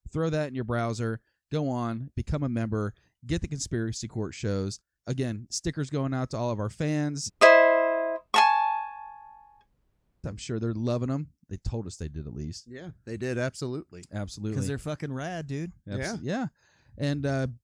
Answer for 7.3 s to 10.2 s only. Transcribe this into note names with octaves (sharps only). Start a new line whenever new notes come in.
E4 C5 D#5
G#5 A5 C#6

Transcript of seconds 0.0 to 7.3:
Throw that in your browser. Go on, become a member, get the Conspiracy Court shows. Again, stickers going out to all of our fans.